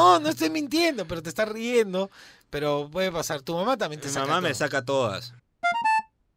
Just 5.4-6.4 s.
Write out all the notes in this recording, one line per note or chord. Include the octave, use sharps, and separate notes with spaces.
F5
A#5
A5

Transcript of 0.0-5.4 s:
No, no estoy mintiendo, pero te estás riendo. Pero puede pasar. Tu mamá también te Mi saca. mamá me saca todas.